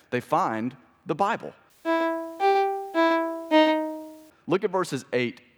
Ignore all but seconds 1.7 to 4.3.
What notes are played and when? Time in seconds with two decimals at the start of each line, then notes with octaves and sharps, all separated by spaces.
1.86 E4
2.41 G4
2.95 E4
3.52 D#4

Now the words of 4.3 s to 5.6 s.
Look at verses 8